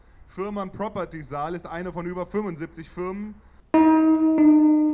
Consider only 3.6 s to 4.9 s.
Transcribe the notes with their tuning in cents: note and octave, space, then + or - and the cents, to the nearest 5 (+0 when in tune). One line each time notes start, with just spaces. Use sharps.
D#4 +35
D#4 -35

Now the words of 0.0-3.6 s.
Firman Properties Saal ist eine von über 75 Firmen,